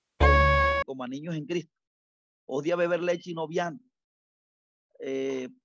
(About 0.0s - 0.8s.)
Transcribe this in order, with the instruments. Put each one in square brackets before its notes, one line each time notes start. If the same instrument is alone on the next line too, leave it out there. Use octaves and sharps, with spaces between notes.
[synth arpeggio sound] D2 [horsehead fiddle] C#5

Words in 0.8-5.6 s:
como a niños en Cristo odia beber leche y no eh,